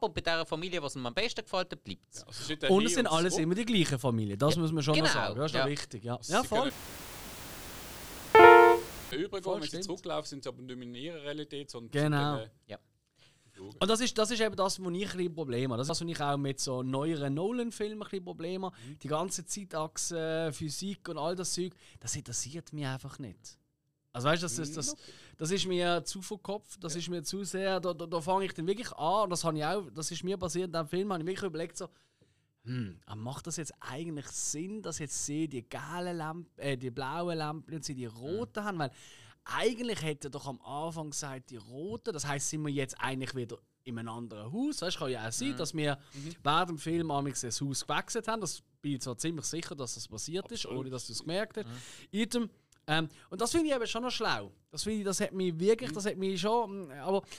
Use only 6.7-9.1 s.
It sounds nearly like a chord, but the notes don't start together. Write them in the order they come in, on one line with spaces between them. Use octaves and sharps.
A4 F4 A#4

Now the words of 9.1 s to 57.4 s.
übergehen, voll wenn sie zurücklaufen, sind sie aber nicht mehr in ihrer Realität, sondern Genau. Ja. Und das ist, das ist eben das, wo ich ein bisschen Probleme habe. Das ist das, was ich auch mit so neueren Nolan-Filmen ein bisschen Probleme habe. Mhm. Die ganze Zeitachse, Physik und all das Zeug, das interessiert mich einfach nicht. Also weißt du, das, das, Mhm, das, das ist mir zu verkopft, das ist mir zu sehr, da, da, da fange ich dann wirklich an, und das habe ich auch, das ist mir passiert in diesem Film, habe ich wirklich überlegt so, hm, macht das jetzt eigentlich Sinn, dass jetzt sie die gelben Lampen, äh, die blauen Lampen und sie die roten haben? Weil eigentlich hätte er doch am Anfang gesagt, die roten, das heißt, sind wir jetzt eigentlich wieder in einem anderen Haus. Weißt, kann ja auch sein, dass wir während dem Film amigs das Haus gewechselt haben. Das bin ich zwar ziemlich sicher, dass das passiert ist, ohne dass du es gemerkt hast. Item. Ähm, und das finde ich eben schon noch schlau. Das finde ich, das hat mich wirklich, das hat mich schon, aber